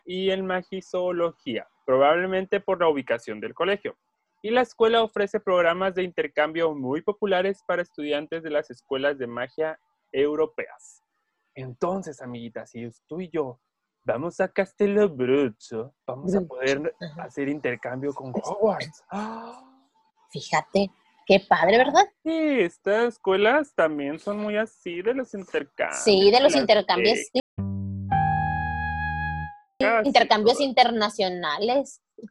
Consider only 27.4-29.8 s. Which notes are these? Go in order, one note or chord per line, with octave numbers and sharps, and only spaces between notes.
G2 G3
D#2 D#3 G5 G#5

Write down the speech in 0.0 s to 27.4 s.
y en magizoología, probablemente por la ubicación del colegio. Y la escuela ofrece programas de intercambio muy populares para estudiantes de las escuelas de magia europeas. Entonces, amiguitas, si tú y yo vamos a Castelo Brucho, vamos a poder hacer intercambio con Hogwarts. Fíjate, Qué padre, ¿verdad? Sí, estas escuelas también son muy así de los intercambios. Sí, de los intercambios,